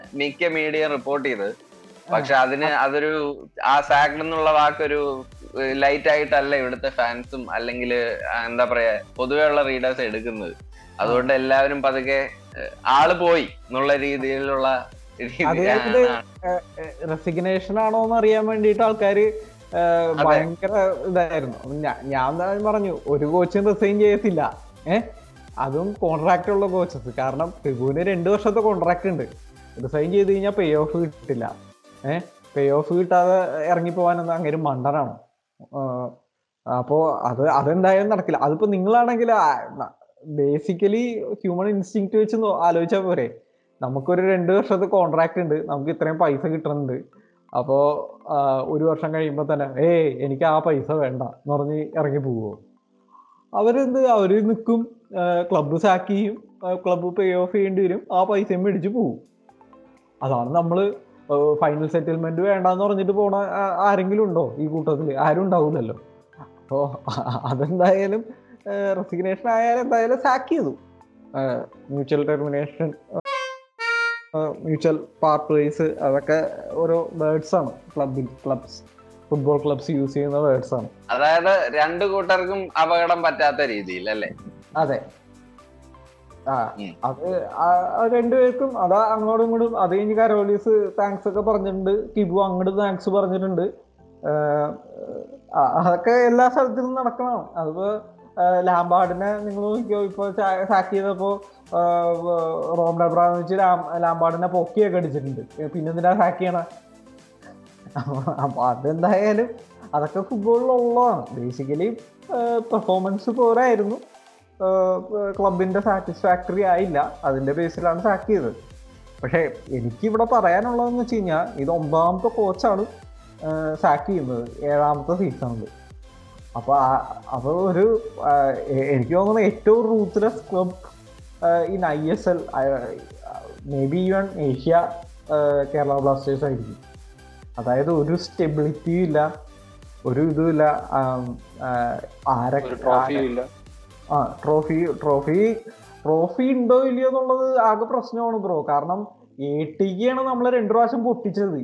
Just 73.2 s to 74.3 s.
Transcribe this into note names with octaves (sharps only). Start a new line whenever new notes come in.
C#5
C5
A#4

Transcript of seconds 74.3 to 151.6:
mutual part ways അതൊക്കെ ഓരോ വേർഡ്സ് ആണ് ക്ലബിൽ ക്ലബ്സ് ഫുട്ബോൾ ക്ലബ്സ് യൂസ് ചെയ്യുന്ന വേർഡ്സ് ആണ്. അതായത് രണ്ടു കൂട്ടർക്കും അപകടം പറ്റാത്ത രീതിയിൽ അല്ലേ? അതെ. ആ. അത് രണ്ടുപേർക്കും അതാ അങ്ങോട്ടും ഇങ്ങോട്ടും അത് കഴിഞ്ഞ് കരോലീസ് താങ്ക്സ് ഒക്കെ പറഞ്ഞിട്ടുണ്ട്. കിബു അങ്ങോട്ട് താങ്ക്സ് പറഞ്ഞിട്ടുണ്ട്. അതൊക്കെ എല്ലാ സ്ഥലത്തിലും നടക്കണം. അതിപ്പോ ലാംബാർഡിനെ നിങ്ങൾ നോക്കിയോ ഇപ്പൊ സാക്ക് ചെയ്തപ്പോ റോം ഡബ്രാന്ന് ലാം ലാംബാർഡിനെ പൊക്കിയൊക്കെ അടിച്ചിട്ടുണ്ട്. പിന്നെന്തിനാ സാക്ക് ചെയ്യണ? അപ്പൊ അതെന്തായാലും അതൊക്കെ ഫുട്ബോളിലുള്ളതാണ് ബേസിക്കലി പെർഫോമൻസ് പോരായിരുന്നു. ക്ലബിന്റെ സാറ്റിസ്ഫാക്ടറി ആയില്ല. അതിന്റെ ബേസിലാണ് സാക്ക് ചെയ്തത്. പക്ഷേ എനിക്കിവിടെ പറയാനുള്ളതെന്ന് വെച്ച് കഴിഞ്ഞാൽ ഇത് ഒമ്പതാമത്തെ കോച്ചാണ് സാക്ക് ചെയ്യുന്നത്. ഏഴാമത്തെ സീസണിൽ അപ്പോൾ അപ്പോൾ ഒരു എനിക്ക് തോന്നുന്നത് ഏറ്റവും ruthless club in I S L maybe even Asia Kerala Blasters ആയിരിക്കും. അതായത് ഒരു സ്റ്റെബിലിറ്റിയും ഇല്ല ഒരു ഇതുമില്ല ആരൊക്കെ ആ ട്രോഫി ട്രോഫി ട്രോഫി ഉണ്ടോ ഇല്ലയോ എന്നുള്ളത് ആകെ പ്രശ്നമാണ് ബ്രോ. കാരണം എ ടിക്കാണ് നമ്മൾ രണ്ടു പ്രാവശ്യം പൊട്ടിച്ചത്.